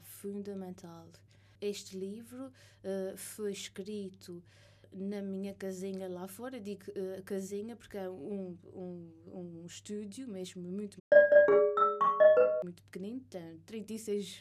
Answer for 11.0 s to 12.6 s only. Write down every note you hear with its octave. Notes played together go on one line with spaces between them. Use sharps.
D5
D5
G#4
E6
C#6
D#5
B4